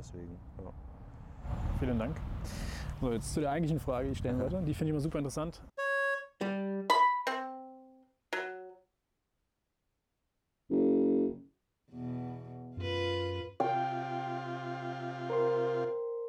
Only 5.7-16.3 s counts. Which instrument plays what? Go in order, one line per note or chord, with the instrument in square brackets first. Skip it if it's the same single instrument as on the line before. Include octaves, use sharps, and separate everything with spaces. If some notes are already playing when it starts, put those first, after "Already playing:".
[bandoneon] C#5
[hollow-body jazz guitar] G3
[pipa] B5
C4
F#3
[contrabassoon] F#1
[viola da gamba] E2 B2
[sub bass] F#2 [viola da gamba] F4 B4
[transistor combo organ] C3 F4 [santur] G5
[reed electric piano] A#4 C5 C6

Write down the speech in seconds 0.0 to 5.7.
Deswegen, ja. Vielen Dank. So, jetzt zu der eigentlichen Frage, die ich stellen wollte. Die finde ich immer super interessant.